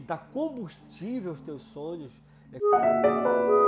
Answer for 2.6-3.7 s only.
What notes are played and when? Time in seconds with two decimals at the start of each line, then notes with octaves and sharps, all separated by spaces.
2.61 G#4
2.73 F#5
2.83 E5
3.03 G#4 D5
3.25 B4
3.47 G#4